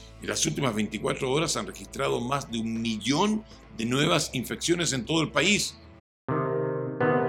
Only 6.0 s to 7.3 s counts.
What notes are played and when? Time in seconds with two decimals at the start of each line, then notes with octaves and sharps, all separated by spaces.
6.28 C3 D#3
7.01 C3 D#3 B3